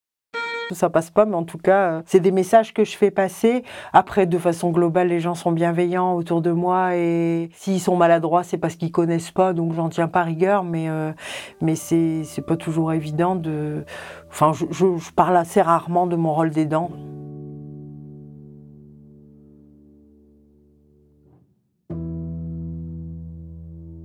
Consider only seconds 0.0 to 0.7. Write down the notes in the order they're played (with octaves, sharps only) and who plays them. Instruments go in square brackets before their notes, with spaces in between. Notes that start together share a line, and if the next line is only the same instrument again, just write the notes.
[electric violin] A#4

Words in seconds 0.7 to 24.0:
ou ça passe pas, mais en tout cas, euh, c'est des messages que je fais passer. Après, de façon globale, les gens sont bienveillants autour de moi et s'ils sont maladroits, c'est parce qu'ils connaissent pas, donc j'en tiens pas rigueur, mais mais c'est c'est pas toujours évident de. Enfin, je, je, je parle assez rarement de mon rôle d'aidant.